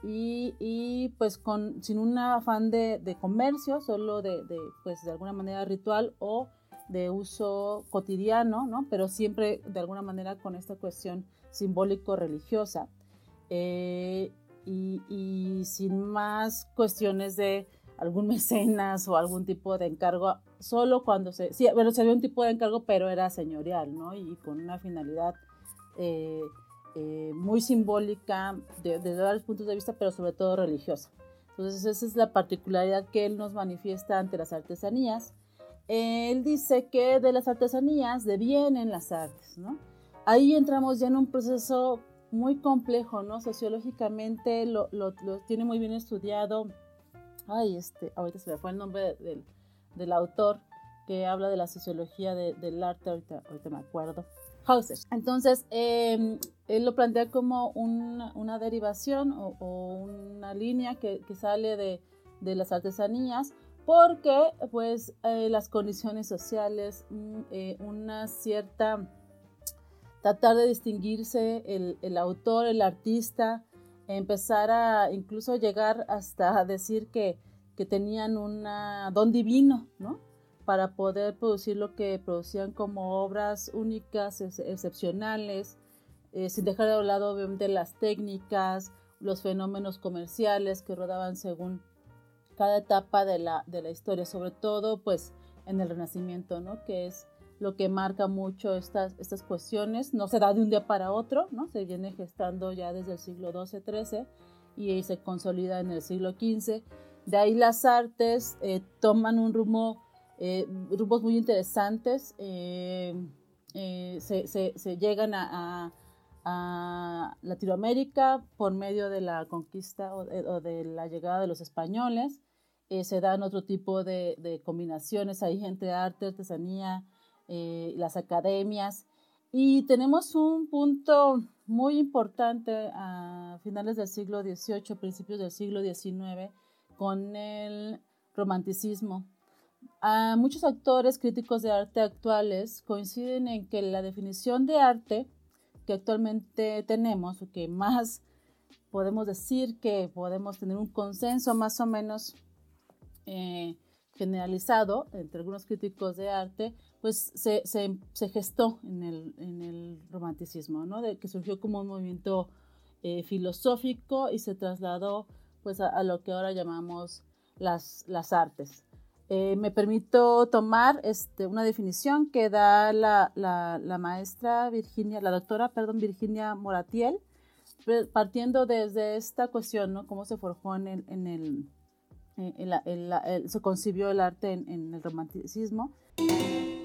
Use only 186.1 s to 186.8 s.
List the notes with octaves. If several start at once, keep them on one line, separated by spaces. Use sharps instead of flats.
E4
F#3
C4